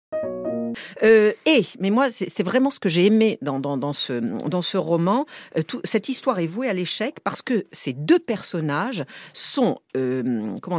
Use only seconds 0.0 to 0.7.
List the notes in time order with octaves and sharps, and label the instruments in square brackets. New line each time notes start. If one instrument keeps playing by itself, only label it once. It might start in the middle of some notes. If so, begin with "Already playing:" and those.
[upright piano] D#5
B1 C#5
A#2 A#3 D#5